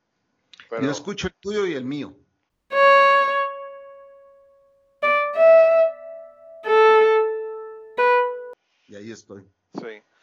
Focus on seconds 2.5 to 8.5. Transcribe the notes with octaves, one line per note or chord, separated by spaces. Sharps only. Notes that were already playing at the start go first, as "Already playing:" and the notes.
C#5
D5
E5
A4
B4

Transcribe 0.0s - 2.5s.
Yo escucho el tuyo y el mío.